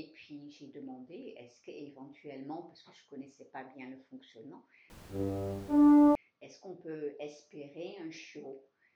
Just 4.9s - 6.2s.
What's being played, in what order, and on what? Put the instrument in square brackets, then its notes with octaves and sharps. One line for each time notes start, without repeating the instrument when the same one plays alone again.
[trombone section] G2
D4